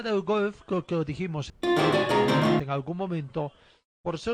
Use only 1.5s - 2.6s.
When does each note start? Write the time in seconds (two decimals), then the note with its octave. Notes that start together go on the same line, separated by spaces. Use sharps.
1.63 F4
1.76 D#3 E3 B3 G4 G#4 C5
1.92 F#4 D5 G#5
2.09 C#2 B2 G#4 A#5
2.28 D3 A3 C4 F#4 A#4 C5
2.42 D#3 A3 F4